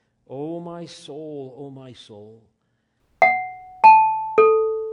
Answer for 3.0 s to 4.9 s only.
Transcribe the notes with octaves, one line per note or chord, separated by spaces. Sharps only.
F#5
A5
A4